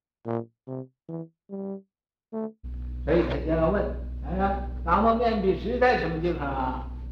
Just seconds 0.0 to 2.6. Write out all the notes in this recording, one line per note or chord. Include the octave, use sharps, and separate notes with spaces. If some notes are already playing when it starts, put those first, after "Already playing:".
A#2
C3
E3
G3
A3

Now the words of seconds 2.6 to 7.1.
所以他就要问，啊，达摩面壁石在什么地方啊？